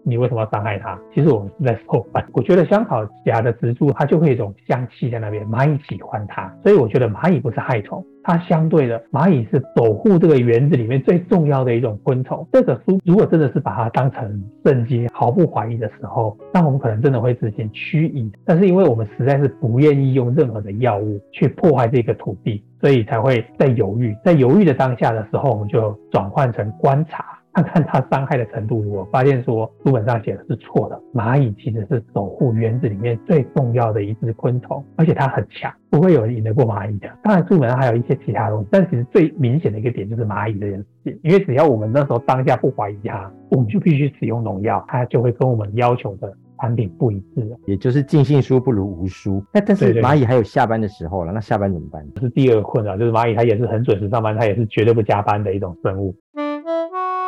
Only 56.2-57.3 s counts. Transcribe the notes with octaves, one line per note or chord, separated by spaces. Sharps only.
D4
E4
F#4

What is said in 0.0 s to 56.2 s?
你为什么要伤害它？其实我们是在授粉。我觉得香草夹的植株，它就会有一种香气在那边，蚂蚁喜欢它，所以我觉得蚂蚁不是害虫。它相对的，蚂蚁是守护这个园子里面最重要的一种昆虫。这个书如果真的是把它当成圣经，毫不怀疑的时候，那我们可能真的会直接驱蚁。但是因为我们实在是不愿意用任何的药物去去破坏这个土地，所以才会在犹豫。在犹豫的当下的时候，我们就转换成观察。看看它伤害的程度如何，发现说书本上写的是错的。蚂蚁其实是守护园子里面最重要的一只昆虫，而且它很强，不会有人赢得过蚂蚁的。当然书本上还有一些其他东西，但其实最明显的一个点就是蚂蚁这件事情，因为只要我们那时候当下不怀疑它，我们就必须使用农药，它就会跟我们要求的。产品不一致，也就是尽信书不如无书。那但是蚂蚁还有下班的时候了，那下班怎么办？是第二个困扰，就是蚂蚁它也是很准时上班，它也是绝对不加班的一种生物。